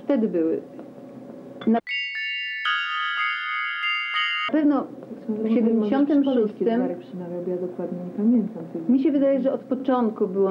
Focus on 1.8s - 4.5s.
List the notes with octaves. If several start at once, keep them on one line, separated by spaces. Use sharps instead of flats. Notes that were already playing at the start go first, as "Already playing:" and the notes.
B6 C#7 F7
A6
D#6 F6 F#6 G#6 F#7 G7
D#6 C7 C#7
C7 F7
D#6 A#6 C#7 F#7 G7